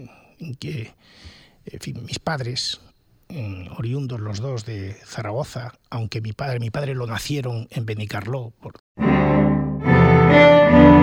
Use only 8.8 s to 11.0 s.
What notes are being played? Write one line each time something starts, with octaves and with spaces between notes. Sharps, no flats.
D2 D3 G3 C4
E2 C3 F3 B3 A4
D4
E2 D3 F3 B3 D4